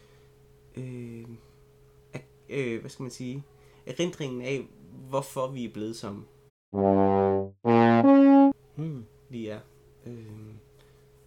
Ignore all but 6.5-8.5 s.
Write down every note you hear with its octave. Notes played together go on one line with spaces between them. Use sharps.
G2
A#2
C#4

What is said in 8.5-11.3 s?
mm. vi er. Øh,